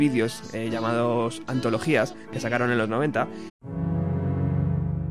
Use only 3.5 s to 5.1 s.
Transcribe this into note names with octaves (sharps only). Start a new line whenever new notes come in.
C2 F#2 C#3 E3